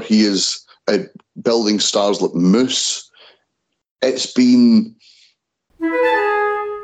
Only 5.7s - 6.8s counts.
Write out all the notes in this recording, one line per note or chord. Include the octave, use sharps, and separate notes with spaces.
E4
B4
A5
G#4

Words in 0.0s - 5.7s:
He is uh, building stars like Moose. It's been